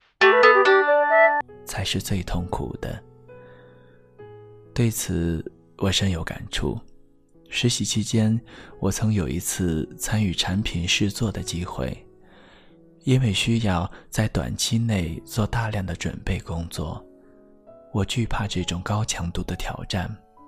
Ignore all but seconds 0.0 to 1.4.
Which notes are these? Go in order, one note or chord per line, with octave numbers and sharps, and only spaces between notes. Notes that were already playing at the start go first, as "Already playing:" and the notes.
A3 G4
B4
B3 A4
G4
D4 G4
D5
E5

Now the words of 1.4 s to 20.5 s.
才是最痛苦的。”对此我深有感触。实习期间，我曾有一次参与产品试做的机会。因为需要在短期内做大量的准备工作，我惧怕这种高强度的挑战，